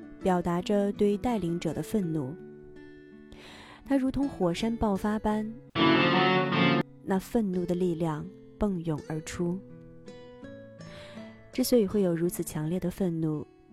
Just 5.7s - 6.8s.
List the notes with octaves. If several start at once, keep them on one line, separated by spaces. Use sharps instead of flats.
D3 E3 F#3 A#3 C#4
F3
F#3
D3 F3 F#3 A#3 C#4